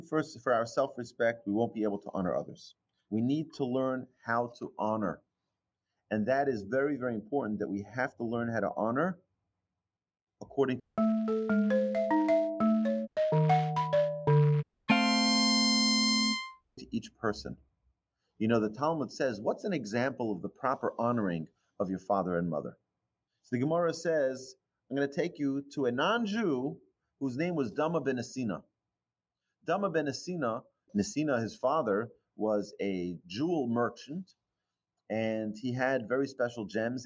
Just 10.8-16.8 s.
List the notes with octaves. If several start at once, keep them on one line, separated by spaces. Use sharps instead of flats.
A3
A4
G#3
C5
E5
D#4
E5
A3
C#5
D#5
D#3
F#5
B5
D5
D3
A3 C4 F5 C6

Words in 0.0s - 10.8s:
for, for our self respect, we won't be able to honor others. We need to learn how to honor. And that is very, very important that we have to learn how to honor according